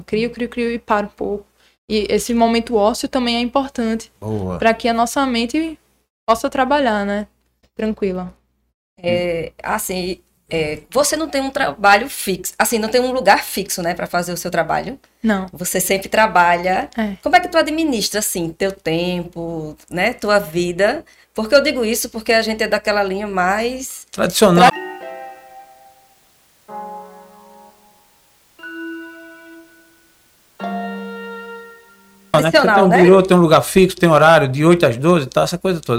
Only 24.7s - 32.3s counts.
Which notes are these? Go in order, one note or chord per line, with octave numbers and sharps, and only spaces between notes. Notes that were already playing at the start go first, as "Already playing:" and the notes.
D#4 F#4 G5 A5 A#6 F7
C5 E5
F#3 G#3
E4 F#6 F7
G3 A#4 C#5 F5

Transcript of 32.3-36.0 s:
Que Você tem Tradicional, um né? birô, tem um lugar fixo, tem horário de 8 às 12, tá, essa coisa toda.